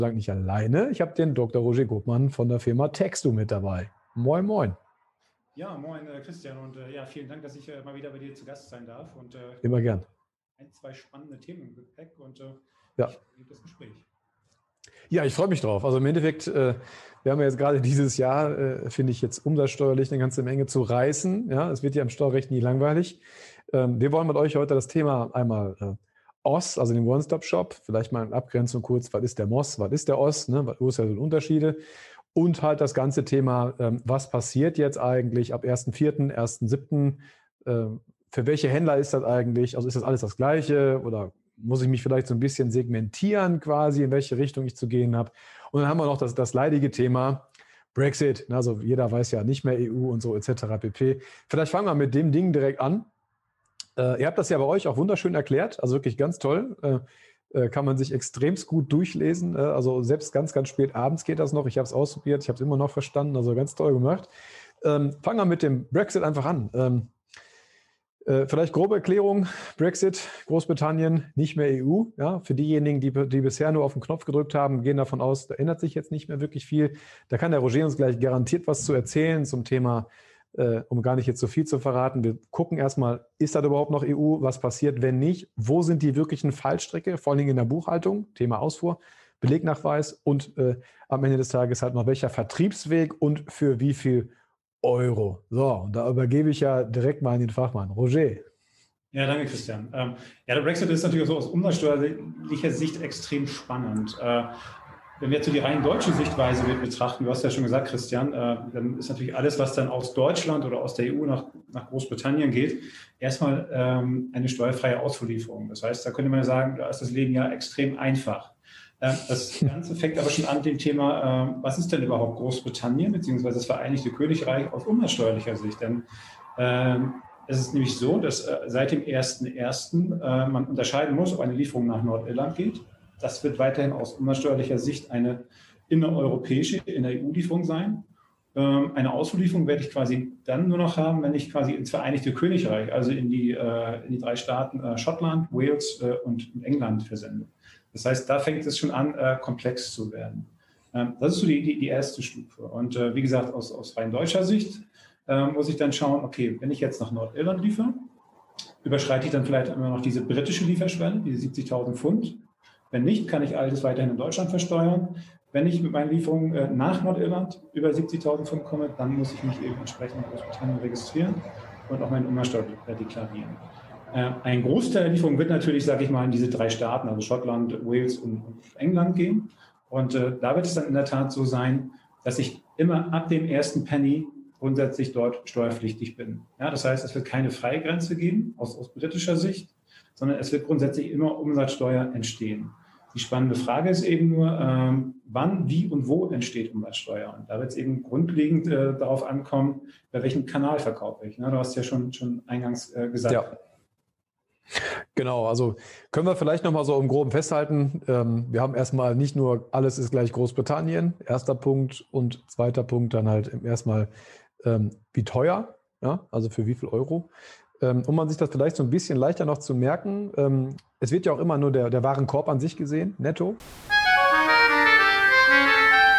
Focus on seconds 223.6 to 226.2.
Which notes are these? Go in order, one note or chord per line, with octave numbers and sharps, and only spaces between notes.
G#5
F#5
C#5
D#4
A#4
D4
A4
G4
C5
C#4
A4
G5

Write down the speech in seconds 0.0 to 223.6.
Dank nicht alleine. Ich habe den Dr. Roger Gutmann von der Firma Textu mit dabei. Moin, moin. Ja, moin äh, Christian und äh, ja, vielen Dank, dass ich äh, mal wieder bei dir zu Gast sein darf und äh, immer gern. Ein, zwei spannende Themen im Gepäck und äh, ja. ich das Gespräch. Ja, ich freue mich drauf. Also im Endeffekt, äh, wir haben ja jetzt gerade dieses Jahr, finde ich jetzt umsatzsteuerlich eine ganze Menge zu reißen. Ja, es wird ja im Steuerrecht nie langweilig. Ähm, wir wollen mit euch heute das Thema einmal äh, OS, also den One-Stop-Shop, vielleicht mal in Abgrenzung kurz, was ist der MOS, was ist der OS, ne? wo ja so Unterschiede und halt das ganze Thema, ähm, was passiert jetzt eigentlich ab 1.4., 1.7., äh, für welche Händler ist das eigentlich, also ist das alles das Gleiche oder muss ich mich vielleicht so ein bisschen segmentieren quasi, in welche Richtung ich zu gehen habe. Und dann haben wir noch das, das leidige Thema, Brexit, also jeder weiß ja nicht mehr EU und so etc. pp. Vielleicht fangen wir mit dem Ding direkt an. Äh, ihr habt das ja bei euch auch wunderschön erklärt, also wirklich ganz toll. Äh, äh kann man sich extremst gut durchlesen. Äh, also selbst ganz, ganz spät abends geht das noch. Ich habe es ausprobiert, ich habe es immer noch verstanden, also ganz toll gemacht. Ähm, fangen wir mit dem Brexit einfach an. Ähm, äh, vielleicht grobe Erklärung, Brexit, Großbritannien, nicht mehr EU. Ja, für diejenigen, die, die bisher nur auf den Knopf gedrückt haben, gehen davon aus, da ändert sich jetzt nicht mehr wirklich viel. Da kann der Roger uns gleich garantiert was zu erzählen zum Thema äh, um gar nicht jetzt so viel zu verraten, wir gucken erstmal, ist das überhaupt noch EU? Was passiert, wenn nicht? Wo sind die wirklichen Fallstricke, vor allen Dingen in der Buchhaltung, Thema Ausfuhr, Belegnachweis und äh, am Ende des Tages halt noch welcher Vertriebsweg und für wie viel Euro. So, und da übergebe ich ja direkt mal an den Fachmann. Roger. Ja, danke, Christian. Ähm, ja, der Brexit ist natürlich so aus umsatzsteuerlicher Sicht extrem spannend. Äh, wenn wir jetzt so die rein deutsche Sichtweise betrachten, du hast ja schon gesagt, Christian, äh, dann ist natürlich alles, was dann aus Deutschland oder aus der EU nach, nach Großbritannien geht, erstmal ähm, eine steuerfreie Auslieferung. Das heißt, da könnte man ja sagen, da ist das Leben ja extrem einfach. Äh, das Ganze fängt aber schon an dem Thema, äh, was ist denn überhaupt Großbritannien beziehungsweise das Vereinigte Königreich aus umsatzsteuerlicher Sicht? Denn ähm, es ist nämlich so, dass äh, seit dem 1.1. Äh, man unterscheiden muss, ob eine Lieferung nach Nordirland geht das wird weiterhin aus umsatzsteuerlicher Sicht eine innereuropäische, in der EU-Lieferung sein. Ähm, eine Auslieferung werde ich quasi dann nur noch haben, wenn ich quasi ins Vereinigte Königreich, also in die, äh, in die drei Staaten äh, Schottland, Wales äh, und England versende. Das heißt, da fängt es schon an, komplex zu werden. Ähm, das ist so die, die, die erste Stufe. Und wie gesagt, aus, aus rein deutscher Sicht muss ich dann schauen, okay, wenn ich jetzt nach Nordirland liefere, überschreite ich dann vielleicht immer noch diese britische Lieferschwelle, diese 70.000 Pfund. Wenn nicht, kann ich alles weiterhin in Deutschland versteuern. Wenn ich mit meinen Lieferungen äh, nach Nordirland über 70.000 Pfund komme, dann muss ich mich eben entsprechend in Großbritannien registrieren und auch meine Umsatzsteuer deklarieren. Äh, ein Großteil der Lieferungen wird natürlich, sage ich mal, in diese drei Staaten, also Schottland, Wales und England gehen. Und äh, da wird es dann in der Tat so sein, dass ich immer ab dem ersten Penny grundsätzlich dort steuerpflichtig bin. Ja, das heißt, es wird keine Freigrenze geben aus, aus britischer Sicht, sondern es wird grundsätzlich immer Umsatzsteuer entstehen. Die spannende Frage ist eben nur, ähm, wann, wie und wo entsteht Umsatzsteuer? Und da wird es eben grundlegend äh, darauf ankommen, bei welchem Kanal verkaufe ich. Ne? Du hast ja schon, schon eingangs äh, gesagt. Ja. Genau, also können wir vielleicht nochmal so im Groben festhalten. Ähm, wir haben erstmal nicht nur alles ist gleich Großbritannien, erster Punkt und zweiter Punkt dann halt erstmal ähm, wie teuer, ja, also für wie viel Euro. Ähm, um man sich das vielleicht so ein bisschen leichter noch zu merken, ähm, es wird ja auch immer nur der, der Warenkorb an sich gesehen, netto,